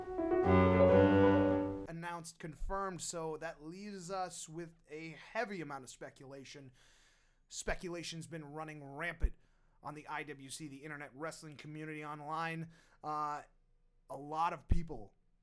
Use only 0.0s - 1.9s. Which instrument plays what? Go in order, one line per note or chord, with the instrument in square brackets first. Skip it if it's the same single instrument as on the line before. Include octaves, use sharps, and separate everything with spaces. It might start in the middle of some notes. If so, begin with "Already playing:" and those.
Already playing: [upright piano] F#4
E4
F#4
[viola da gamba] F#2 [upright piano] G4
[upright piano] A4
C#5
[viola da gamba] G2 [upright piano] B4
[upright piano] B4
C#5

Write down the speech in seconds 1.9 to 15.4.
announced, confirmed. So that leaves us with a heavy amount of speculation. Speculation's been running rampant on the IWC, the Internet Wrestling Community online. Uh, a lot of people,